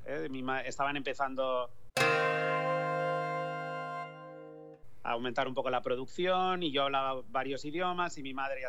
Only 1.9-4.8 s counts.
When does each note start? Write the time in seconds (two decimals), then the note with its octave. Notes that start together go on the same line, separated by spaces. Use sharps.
1.97 D#3 C4 C5 F5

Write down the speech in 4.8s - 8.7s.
a aumentar un poco la producción y yo hablaba varios idiomas y mi madre, ya